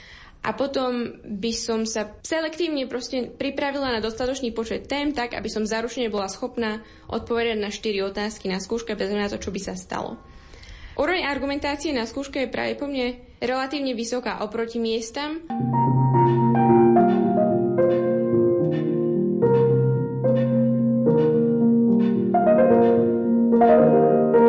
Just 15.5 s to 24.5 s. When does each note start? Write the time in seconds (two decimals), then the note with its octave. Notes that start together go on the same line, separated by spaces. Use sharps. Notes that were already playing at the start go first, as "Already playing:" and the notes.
Already playing: A#3 G5
15.59 C3
15.73 A#5
15.87 C3
16.14 A#2 A#5
16.41 A#3
16.55 G5
16.69 A#2
16.96 G3 F5
17.23 A#2
17.37 D#5
17.50 A#2
17.78 A#2 C5
18.05 A#3
18.32 A#2
18.59 D#3
18.87 D#3
19.14 G3
19.42 C3 A#4
19.69 C3
19.96 C3
20.24 A#3 C5
20.51 A#3
20.78 A#3
21.06 D#3 A#4
21.33 A#3
21.61 A#3
21.88 G3
22.15 A#2
22.34 F5
22.43 A#3 D#5
22.58 C5
22.70 A#2 A#4
22.97 A#2
23.24 A#3
23.52 A#3 A#4
23.61 F5
23.69 D#5
23.77 D#3 C5
23.85 A#4
23.93 G4
24.06 A#3
24.34 A#3 A#4